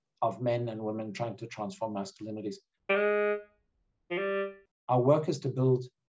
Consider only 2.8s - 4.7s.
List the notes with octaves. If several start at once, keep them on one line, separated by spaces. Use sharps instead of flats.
G3
G#3
F3
G3